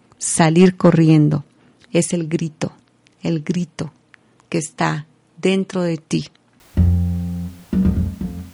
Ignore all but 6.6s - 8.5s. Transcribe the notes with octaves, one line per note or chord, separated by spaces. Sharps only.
F2
F#2
F2
F2
F2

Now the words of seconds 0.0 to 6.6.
salir corriendo. Es el grito, el grito que está dentro de ti.